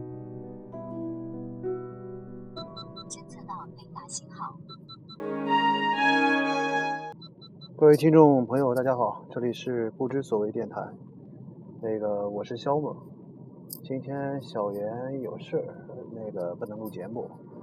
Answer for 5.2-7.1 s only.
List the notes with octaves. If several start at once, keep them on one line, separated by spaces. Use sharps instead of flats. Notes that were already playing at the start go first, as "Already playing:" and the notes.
Already playing: D#3 G#3 C#4
A#5
D#3 C#4 G#5
G#5